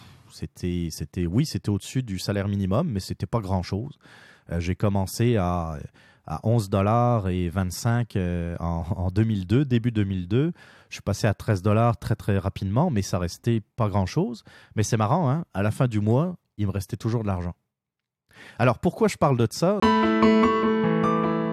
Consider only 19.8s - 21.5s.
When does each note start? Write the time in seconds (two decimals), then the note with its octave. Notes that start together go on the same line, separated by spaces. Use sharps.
19.82 A3 B5
20.03 E4
20.22 A3
20.43 A3 C#6
20.63 A3
20.84 E3
21.03 E3 D6
21.23 E4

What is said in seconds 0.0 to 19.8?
c'était, oui, c'était au-dessus du salaire minimum, mais c'était pas grand-chose. Euh, j'ai commencé à à 11 dollars et 25 euh, en, 2002, début 2002. Je suis passé à 13 dollars très très rapidement, mais ça restait pas grand chose. Mais c'est marrant, hein? à la fin du mois, il me restait toujours de l'argent. Alors pourquoi je parle de ça?